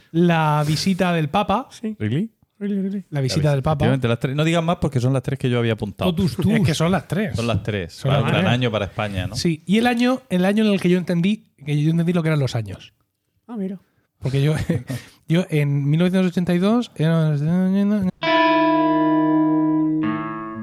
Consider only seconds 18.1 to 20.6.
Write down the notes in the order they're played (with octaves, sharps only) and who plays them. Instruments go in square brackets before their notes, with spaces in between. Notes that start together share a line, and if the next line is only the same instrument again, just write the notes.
[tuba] D#3 [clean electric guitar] E4 F4
[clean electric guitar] A2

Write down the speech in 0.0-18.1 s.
la visita del Papa, Sí. ¿Really? Really, really. la visita del Papa. Las tres. No digas más porque son las tres que yo había apuntado. Totus tus. Es que son las tres. Son las tres. Son Para las un gran año para España, ¿no? Sí, y el año, el año en el que yo entendí, que yo entendí lo que eran los años. Ah, mira. Porque yo, yo en 1982 era-